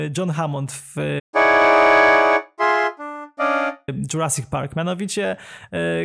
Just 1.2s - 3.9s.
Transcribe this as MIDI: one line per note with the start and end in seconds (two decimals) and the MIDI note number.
1.35 2.36 63
1.35 2.36 64
1.35 2.36 68
1.35 2.36 73
1.35 2.36 74
1.35 2.36 78
2.60 2.87 65
2.60 2.87 68
2.60 2.87 76
2.60 2.87 84
2.99 3.24 62
3.39 3.69 61
3.39 3.69 62
3.39 3.69 74
3.39 3.69 75
3.39 3.69 77